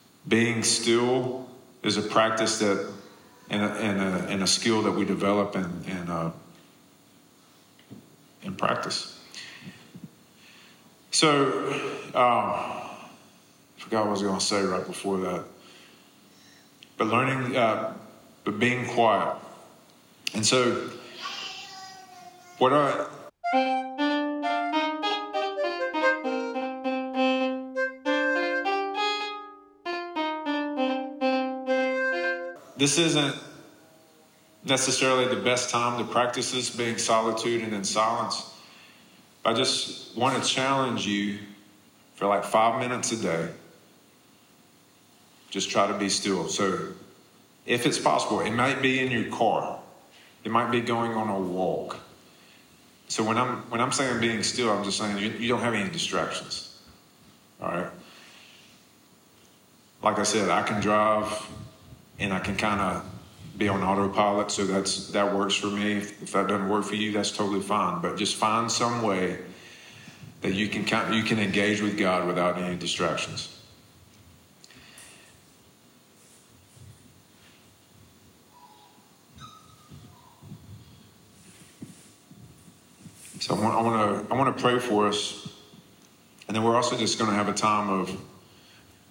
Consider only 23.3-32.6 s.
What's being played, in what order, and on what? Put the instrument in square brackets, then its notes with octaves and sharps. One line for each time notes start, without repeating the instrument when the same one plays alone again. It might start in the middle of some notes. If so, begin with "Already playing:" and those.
[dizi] F5
[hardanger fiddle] C4 [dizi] G5
[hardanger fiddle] D4
[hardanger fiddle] D4 [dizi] F5
[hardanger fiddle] D#4
G#4
[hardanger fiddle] G4 [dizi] D#5
[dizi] D5
[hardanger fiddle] F4
[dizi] C5
[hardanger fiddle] D#4
[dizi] C5
[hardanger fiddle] C4 [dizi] A#4
[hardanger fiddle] C4
C4
C4
[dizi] C5
[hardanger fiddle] D4 [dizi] C5
[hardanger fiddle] F4
G4
G#4
F4
D#4
D4
C4
C4
[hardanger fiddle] C4 [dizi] C5
[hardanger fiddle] F4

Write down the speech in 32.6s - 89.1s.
this isn't necessarily the best time to practice this, being solitude and in silence. I just want to challenge you for like five minutes a day. Just try to be still. So, if it's possible, it might be in your car, it might be going on a walk. So when I'm when I'm saying being still, I'm just saying you, you don't have any distractions. All right. like I said, I can drive and I can kind of be on autopilot, so that's that works for me. If, if that doesn't work for you, that's totally fine. But just find some way that you can you can engage with God without any distractions. So I want, to I want to pray for us, and then we're also just going to have a time of